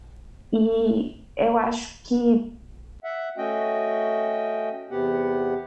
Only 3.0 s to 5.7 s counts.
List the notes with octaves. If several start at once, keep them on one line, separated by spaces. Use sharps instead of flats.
E5 F#5
A3 C#4 F#4 D#5 G5
E2 C3 B3 G4 F#5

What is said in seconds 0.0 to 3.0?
e eu acho que